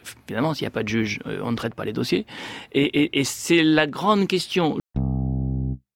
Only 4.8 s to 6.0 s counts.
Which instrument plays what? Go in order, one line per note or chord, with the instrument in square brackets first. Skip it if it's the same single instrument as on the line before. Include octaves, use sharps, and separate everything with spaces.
[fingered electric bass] C2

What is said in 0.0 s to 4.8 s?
évidemment, s'il n'y a pas de juge, on ne traite pas les dossiers. Et, et c'est la grande question.